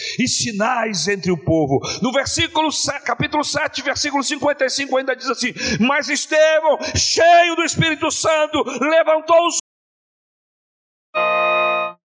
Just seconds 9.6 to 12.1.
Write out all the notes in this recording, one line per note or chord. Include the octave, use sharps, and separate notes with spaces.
A#2 F3 D#5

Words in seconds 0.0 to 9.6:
e sinais entre o povo. No versículo capítulo 7, versículo 55, ainda diz assim: Mas Estevão, cheio do Espírito Santo, levantou os